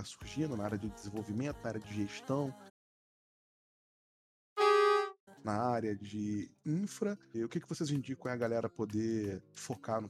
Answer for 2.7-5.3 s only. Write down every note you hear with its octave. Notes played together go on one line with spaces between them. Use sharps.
G4 G#4